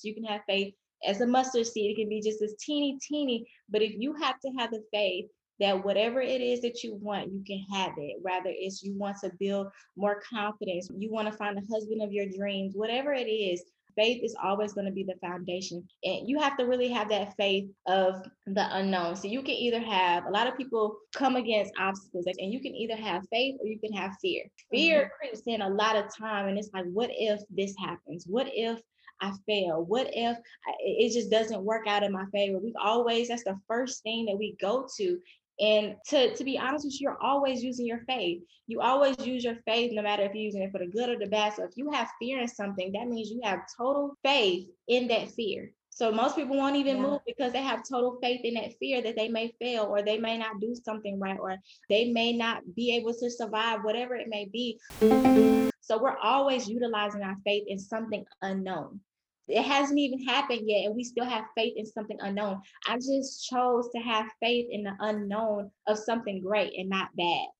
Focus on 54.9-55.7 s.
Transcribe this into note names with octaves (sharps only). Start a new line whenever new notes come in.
A3
C4
C4
A3